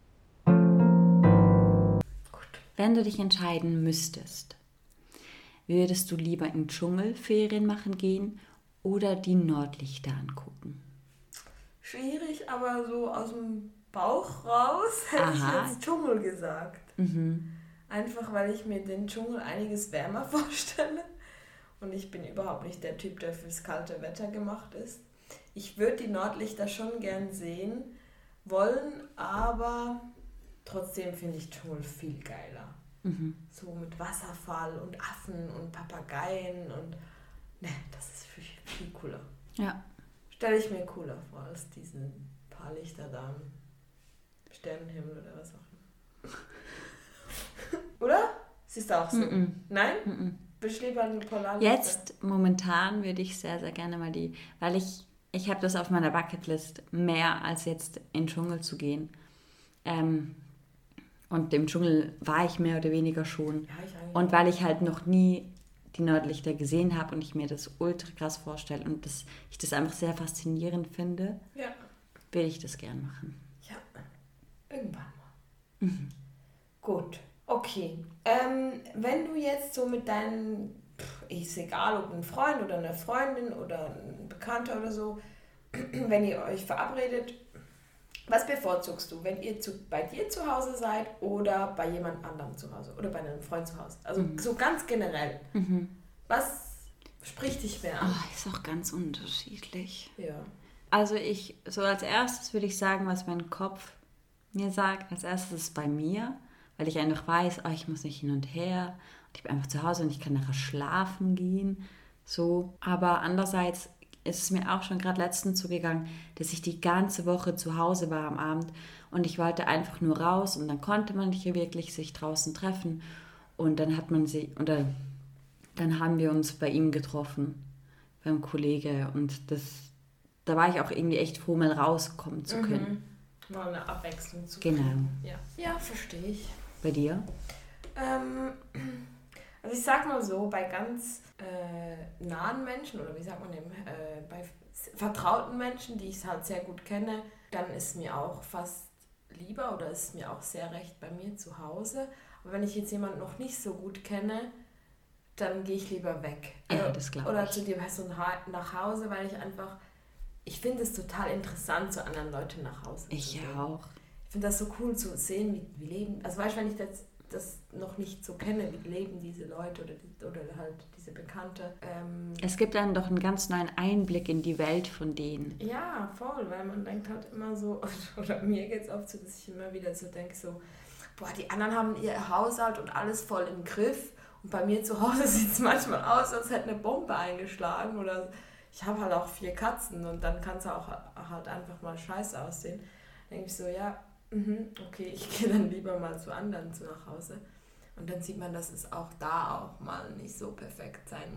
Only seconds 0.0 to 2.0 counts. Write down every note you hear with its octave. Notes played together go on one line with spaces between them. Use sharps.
F3 A3 C#4 F4
A#3
G#1 E4 B4 G6 B6